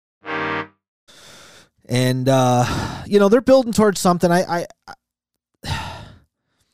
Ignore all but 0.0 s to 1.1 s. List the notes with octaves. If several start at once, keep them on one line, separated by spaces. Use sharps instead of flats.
G2 D#3 A#3 C#4 G4